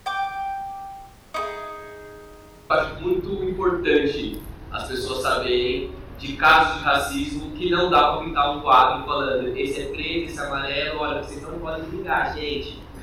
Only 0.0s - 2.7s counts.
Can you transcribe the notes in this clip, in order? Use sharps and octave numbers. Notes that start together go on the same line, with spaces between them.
G5 D6
D#4 E4 G#4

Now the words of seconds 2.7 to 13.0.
eu acho muito importante as pessoas saberem de casos de racismo que não dá para pintar um quadro falando esse é preto, esse é amarelo, olha, vocês não podem ligar, gente.